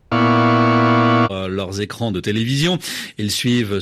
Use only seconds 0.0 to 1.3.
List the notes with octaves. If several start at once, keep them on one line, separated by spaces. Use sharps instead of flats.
A#2 B3 E4 D5 F5 C#6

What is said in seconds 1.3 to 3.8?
euh, leurs écrans de télévision. Ils suivent